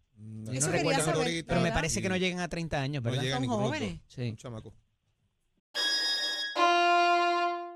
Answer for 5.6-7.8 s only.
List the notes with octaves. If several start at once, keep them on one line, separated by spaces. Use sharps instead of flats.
G#6 A#6
F4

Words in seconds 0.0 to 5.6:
Mm, no, Eso no recuerdo, saber, pero me parece que no llegan a 30 años, ¿verdad? Son jóvenes. Sí. chamaco.